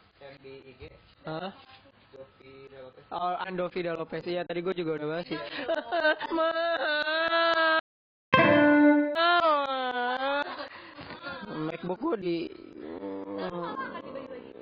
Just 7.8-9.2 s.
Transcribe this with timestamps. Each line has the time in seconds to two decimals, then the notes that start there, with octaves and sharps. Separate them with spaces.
8.34 C5
8.39 E4
8.44 D4